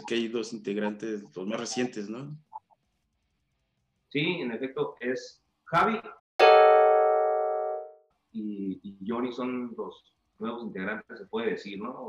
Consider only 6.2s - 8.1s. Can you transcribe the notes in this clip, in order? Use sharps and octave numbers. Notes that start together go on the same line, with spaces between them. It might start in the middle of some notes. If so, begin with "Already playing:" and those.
G4 A4 A#4 C#5 D#5 F#5